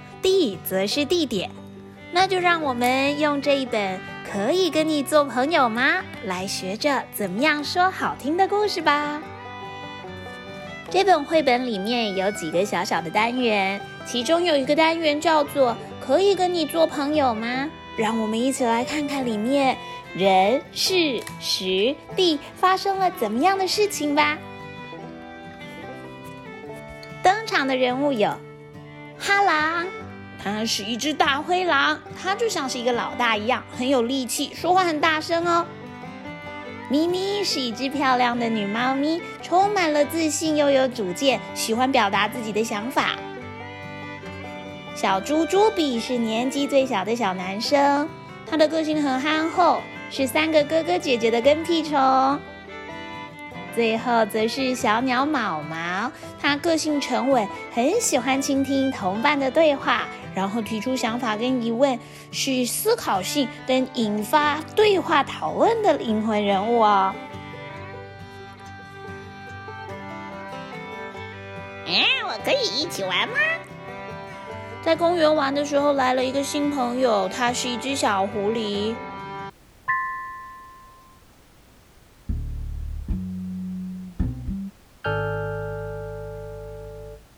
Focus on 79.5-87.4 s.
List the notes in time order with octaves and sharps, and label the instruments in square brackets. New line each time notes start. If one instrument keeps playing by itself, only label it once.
[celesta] C6 A6 B6
[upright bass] D1
F#2 F#3
B1 C4
G3
[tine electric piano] G#1 A4 D5 G#5 F6 G6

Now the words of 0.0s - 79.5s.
地则是地点。那就让我们用这一本《可以跟你做朋友吗》来学着怎么样说好听的故事吧。这本绘本里面有几个小小的单元，其中有一个单元叫做“可以跟你做朋友吗”。让我们一起来看看里面人、事、时、地发生了怎么样的事情吧。的人物有哈狼，它是一只大灰狼，它就像是一个老大一样，很有力气，说话很大声哦。咪咪是一只漂亮的女猫咪，充满了自信又有主见，喜欢表达自己的想法。小猪猪比是年纪最小的小男生，他的个性很憨厚，是三个哥哥姐姐的跟屁虫。最后则是小鸟毛毛，它个性沉稳，很喜欢倾听同伴的对话，然后提出想法跟疑问，是思考性跟引发对话讨论的灵魂人物哦。哎，我可以一起玩吗？在公园玩的时候，来了一个新朋友，它是一只小狐狸。